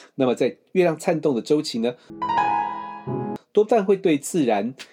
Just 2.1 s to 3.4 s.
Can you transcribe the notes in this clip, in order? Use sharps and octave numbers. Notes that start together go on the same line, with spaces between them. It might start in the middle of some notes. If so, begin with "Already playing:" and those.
Already playing: E3 G#3
B5
A#5
G#5 B5
B2 G#3 C#4 E4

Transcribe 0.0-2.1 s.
那么，在月亮颤动的周期呢，